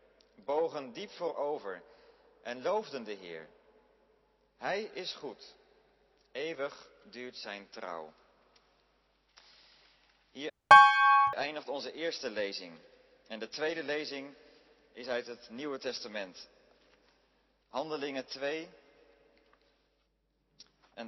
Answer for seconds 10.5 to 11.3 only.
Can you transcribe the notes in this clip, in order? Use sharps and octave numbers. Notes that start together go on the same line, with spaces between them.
G#5 C#6 G6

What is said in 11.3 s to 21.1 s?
eindigt onze eerste lezing. En de tweede lezing is uit het Nieuwe Testament. Handelingen 2. En